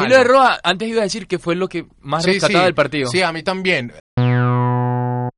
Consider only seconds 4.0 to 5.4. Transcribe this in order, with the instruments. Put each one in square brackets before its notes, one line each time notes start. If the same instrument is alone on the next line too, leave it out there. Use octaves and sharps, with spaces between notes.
[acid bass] B2